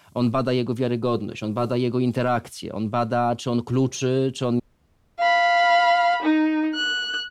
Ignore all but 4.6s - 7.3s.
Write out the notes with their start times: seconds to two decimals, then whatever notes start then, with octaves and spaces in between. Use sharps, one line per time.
5.19 F5 B5
6.22 D#4
6.75 F#6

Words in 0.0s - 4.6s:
On bada jego wiarygodność, on bada jego interakcje, on bada, czy on kluczy, czy on